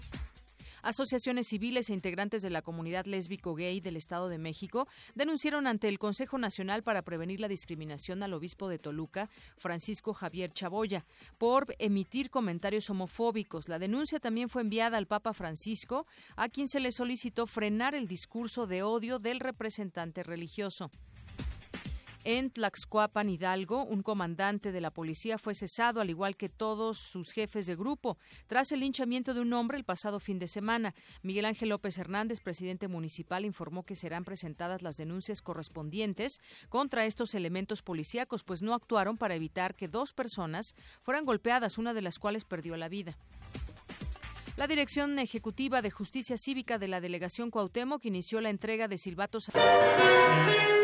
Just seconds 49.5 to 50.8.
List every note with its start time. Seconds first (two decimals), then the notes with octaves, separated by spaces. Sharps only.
49.55 G2 A#4 D5
49.81 A2
49.97 A#3 B3 F#4
50.25 D#3
50.47 G#4